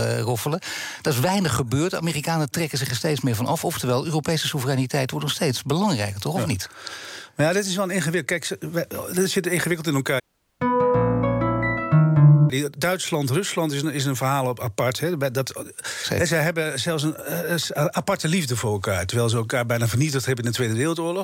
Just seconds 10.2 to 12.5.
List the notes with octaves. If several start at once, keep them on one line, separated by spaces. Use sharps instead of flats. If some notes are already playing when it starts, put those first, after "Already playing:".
B3
G#3
A#1
C#5
E4
B6
E5
D#3
D3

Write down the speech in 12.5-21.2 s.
Die Duitsland, Rusland is een, is een verhaal op apart. Hè. Dat, en zij hebben zelfs een, eh, een aparte liefde voor elkaar. Terwijl ze elkaar bijna vernietigd hebben in de Tweede Wereldoorlog.